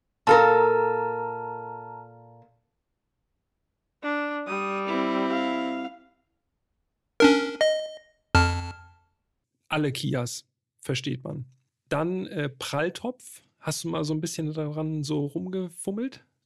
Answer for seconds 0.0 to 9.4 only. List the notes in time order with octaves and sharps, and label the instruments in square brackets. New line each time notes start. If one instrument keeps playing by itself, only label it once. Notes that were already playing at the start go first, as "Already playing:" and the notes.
[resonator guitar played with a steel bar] A#2 A4 A#4 [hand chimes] A5 A#5 F6
[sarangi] D4
[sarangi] G3 [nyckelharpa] D#6
[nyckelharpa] C4 E4
[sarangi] F5
[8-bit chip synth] C#4 D4 A#4
D#5
F2 A5 F6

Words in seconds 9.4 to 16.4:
alle Kias, versteht man. Dann äh, Pralltopf. Hast du mal so ein bisschen daran so rumgefummelt?